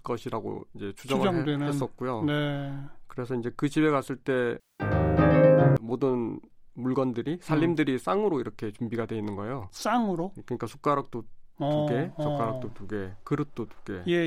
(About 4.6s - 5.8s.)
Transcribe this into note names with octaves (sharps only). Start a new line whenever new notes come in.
G#1 G4
D#2
D#3 C4 D#4 G4 G#4 D5
C4 C5 C#5
C4
A#1 C#3 F4